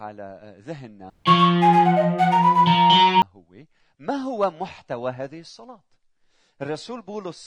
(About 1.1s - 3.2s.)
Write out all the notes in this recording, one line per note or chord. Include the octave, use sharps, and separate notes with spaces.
F3 C#6
C#6
G#5
G#5
F#5
D#5
F#5
A#5
B5
B5
F3 A#5
F#3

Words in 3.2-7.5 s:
هو ما هو محتوى هذه الصلاة؟ الرسول بولس